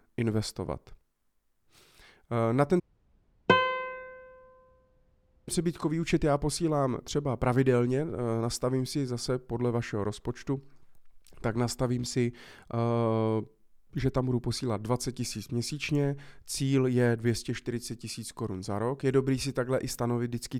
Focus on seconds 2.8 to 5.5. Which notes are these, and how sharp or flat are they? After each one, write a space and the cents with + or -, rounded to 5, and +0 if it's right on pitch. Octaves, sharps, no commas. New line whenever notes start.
C5 -30